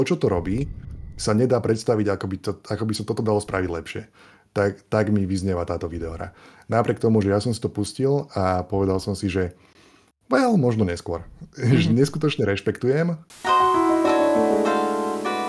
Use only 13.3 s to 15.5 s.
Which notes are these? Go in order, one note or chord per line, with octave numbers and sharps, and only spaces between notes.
F#4 C5 D#5 F#5 A#5
F#4
E4
D#4
D4 F#4 A4 C#5
D4
A3
G#3
F#4 A4 C5 F5
F#4 B4 D5